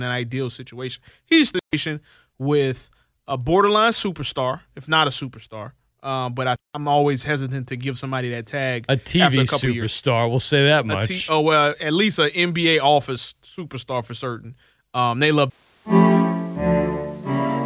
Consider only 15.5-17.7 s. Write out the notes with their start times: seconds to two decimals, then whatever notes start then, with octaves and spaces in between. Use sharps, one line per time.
15.88 F3 A3 C#4 E4 G4
16.56 D2 D3 F3
17.24 C#3 G3 A#3 E4